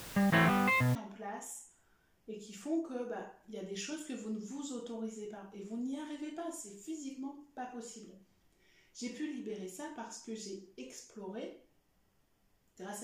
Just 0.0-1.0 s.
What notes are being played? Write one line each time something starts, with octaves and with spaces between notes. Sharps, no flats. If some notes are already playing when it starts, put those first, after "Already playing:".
G3
E3 F#3 A3 C4 E4 C#5
G3 B3
C5
B2